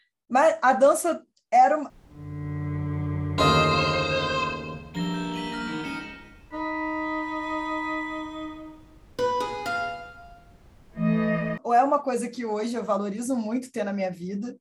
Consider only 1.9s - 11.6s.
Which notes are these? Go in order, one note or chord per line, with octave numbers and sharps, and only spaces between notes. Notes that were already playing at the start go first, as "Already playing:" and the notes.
F#2 D3
D#2 C#3 A3 F4 C5 D#5
G2 F3 A#3 E5 A#6 G7
G6
B6 D#7 F#7
A#1 F6 A#6 B6
D#3 B3 A#4
C#2 D#4 D#5 C#7 E7
D#4 B5
B4
G#4
F5
E3 A3 D#5